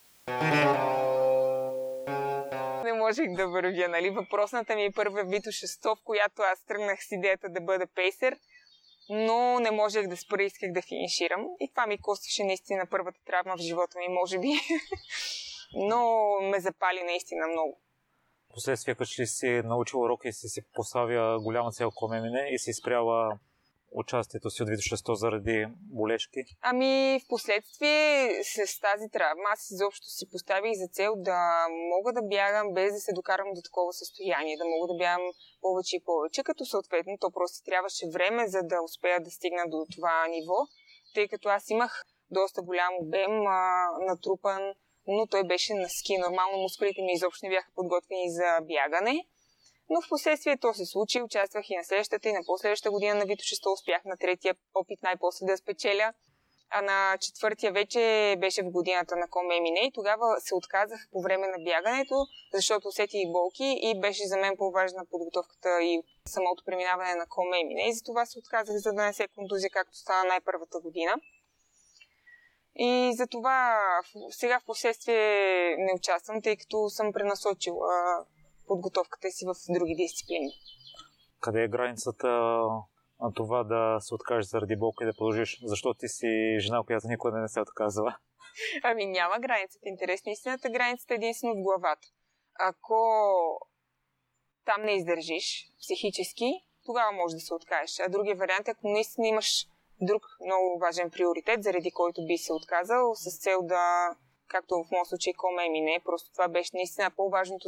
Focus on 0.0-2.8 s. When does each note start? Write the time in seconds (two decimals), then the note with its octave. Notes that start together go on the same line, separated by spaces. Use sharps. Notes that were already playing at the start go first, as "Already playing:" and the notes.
0.28 B2
0.41 D#3
0.51 D3
0.62 C#3
0.73 C3
2.07 C#3
2.52 C3